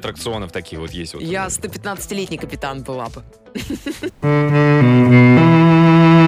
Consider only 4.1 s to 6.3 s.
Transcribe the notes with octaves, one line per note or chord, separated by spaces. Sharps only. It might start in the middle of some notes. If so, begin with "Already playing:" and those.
D3
D3
B2
B2
E3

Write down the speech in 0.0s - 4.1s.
аттракционов такие вот есть. Вот. Я 115-летний капитан была бы.